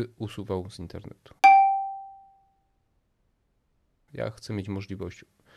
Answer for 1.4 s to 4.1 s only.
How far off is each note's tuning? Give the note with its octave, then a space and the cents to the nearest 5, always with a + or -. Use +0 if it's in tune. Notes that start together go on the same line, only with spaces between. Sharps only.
G5 -5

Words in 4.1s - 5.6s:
Ja chcę mieć możliwość